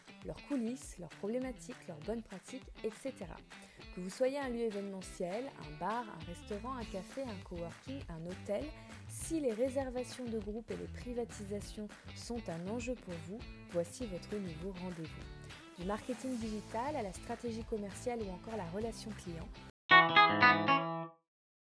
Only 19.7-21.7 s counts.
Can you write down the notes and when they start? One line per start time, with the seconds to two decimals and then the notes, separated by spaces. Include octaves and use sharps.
19.91 E3 F#4
20.10 E3
20.16 G#4
20.29 G#2
20.42 B3
20.49 E3
20.68 E3 C#4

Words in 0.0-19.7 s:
leurs coulisses, leurs problématiques, leurs bonnes pratiques, etc. Que vous soyez un lieu événementiel, un bar, un restaurant, un café, un coworking, un hôtel, si les réservations de groupes et les privatisations sont un enjeu pour vous, voici votre nouveau rendez-vous. Du marketing digital à la stratégie commerciale ou encore la relation client,